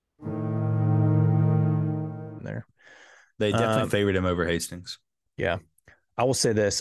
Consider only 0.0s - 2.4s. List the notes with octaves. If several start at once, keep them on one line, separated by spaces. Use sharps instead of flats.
A2 D#3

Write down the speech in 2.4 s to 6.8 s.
in there they definitely um, favored him over Hastings Yeah. I will say this.